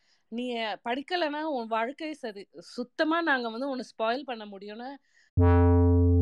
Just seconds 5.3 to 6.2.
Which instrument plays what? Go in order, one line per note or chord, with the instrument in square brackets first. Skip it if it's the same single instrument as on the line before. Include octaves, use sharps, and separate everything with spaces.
[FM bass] F2